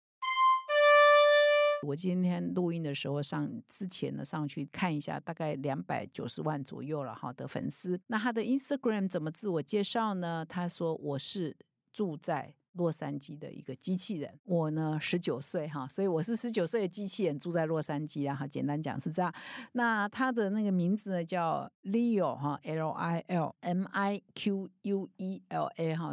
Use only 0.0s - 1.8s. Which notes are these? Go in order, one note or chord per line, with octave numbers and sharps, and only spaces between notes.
C6
D5